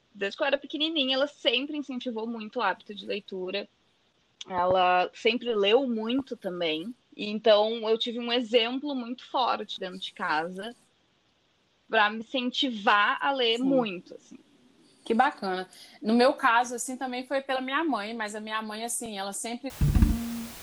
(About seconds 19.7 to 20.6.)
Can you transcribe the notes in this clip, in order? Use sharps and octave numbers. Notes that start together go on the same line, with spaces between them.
D3
G#3
B3
D4
A#3